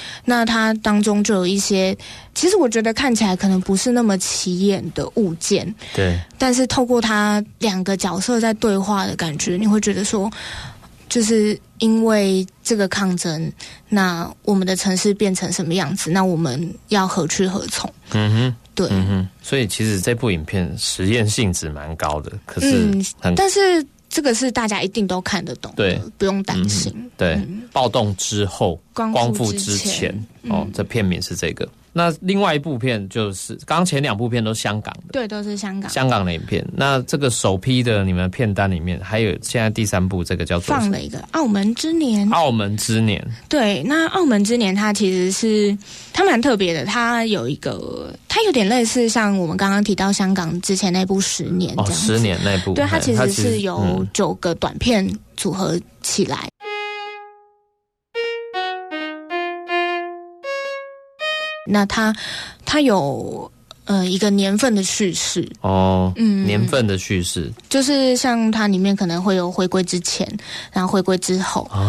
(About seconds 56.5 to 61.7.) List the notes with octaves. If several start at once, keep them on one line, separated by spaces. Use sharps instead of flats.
G#4
A#4
F#4
D#4
F4
F4
C#5
D#5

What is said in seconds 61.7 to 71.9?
那它它有。呃，一个年份的叙事哦，嗯，年份的叙事，就是像它里面可能会有回归之前，然后回归之后，